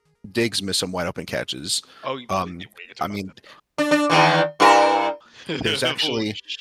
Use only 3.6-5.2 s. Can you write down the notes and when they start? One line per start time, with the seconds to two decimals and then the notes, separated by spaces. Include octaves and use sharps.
3.78 D4
3.91 D4
4.10 E2 D#3 E3
4.60 G2 E4 A#4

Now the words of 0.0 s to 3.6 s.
Diggs missed some wide open catches. Oh, you Um, wait, wait, I mean,